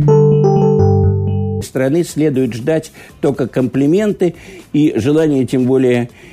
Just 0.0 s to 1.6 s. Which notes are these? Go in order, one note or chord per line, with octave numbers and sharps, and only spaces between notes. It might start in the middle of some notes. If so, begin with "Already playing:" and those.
Already playing: D3
G3 A4
G3
G4
G3
A4
G2 G4
G2
G3